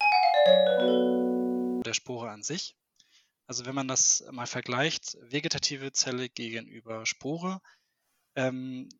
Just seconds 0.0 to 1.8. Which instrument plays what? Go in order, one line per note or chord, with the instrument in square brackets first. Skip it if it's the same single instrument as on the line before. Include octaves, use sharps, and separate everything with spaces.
[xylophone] G#5
F#5
F5
D5
[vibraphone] F#3 [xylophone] C#5
[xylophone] B4
[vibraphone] B3 F#4 [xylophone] B4
[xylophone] A4